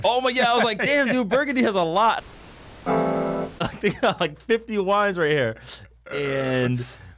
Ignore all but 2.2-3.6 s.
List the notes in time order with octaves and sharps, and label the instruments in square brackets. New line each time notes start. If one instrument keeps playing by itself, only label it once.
[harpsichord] F2 E3 G3 A3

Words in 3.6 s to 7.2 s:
Like they got like 50 wines right here, and